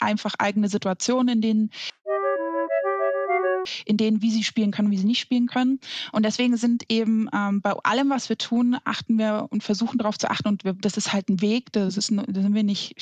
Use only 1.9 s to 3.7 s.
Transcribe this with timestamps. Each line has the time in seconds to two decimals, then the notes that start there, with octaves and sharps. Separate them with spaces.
2.07 G4 D#5
2.22 C#5
2.37 E4
2.52 C#5
2.67 C#5 E5
2.83 G4
2.97 C#5 E5
3.13 G4
3.27 F#4 F5
3.43 C#5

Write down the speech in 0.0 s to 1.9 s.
einfach eigene Situationen, in denen,